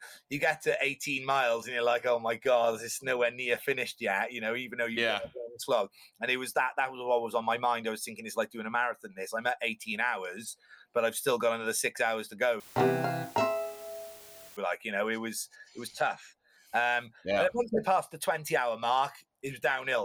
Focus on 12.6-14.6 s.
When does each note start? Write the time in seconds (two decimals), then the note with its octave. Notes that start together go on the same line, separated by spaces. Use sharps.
12.76 C3 E3 G3 B3 D#4
13.04 F5
13.36 C4 G#4 E5 A#5